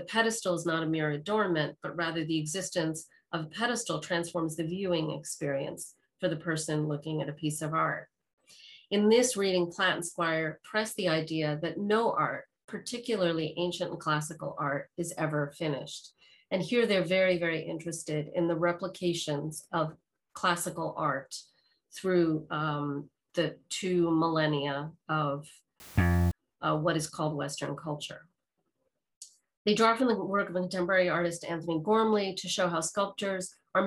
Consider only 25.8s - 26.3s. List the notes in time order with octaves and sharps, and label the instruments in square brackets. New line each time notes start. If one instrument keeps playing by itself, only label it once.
[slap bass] F2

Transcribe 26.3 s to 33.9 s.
uh, what is called Western culture. They draw from the work of contemporary artist Antony Gormley to show how sculptures are